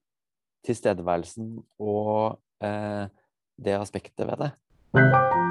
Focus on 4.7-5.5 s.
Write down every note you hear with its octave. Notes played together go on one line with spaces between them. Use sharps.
G#1 C3 E5 F#6 G6 B6
C5 G5 D6
F3 A#5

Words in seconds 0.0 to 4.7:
tilstedeværelsen og eh, det aspektet ved det.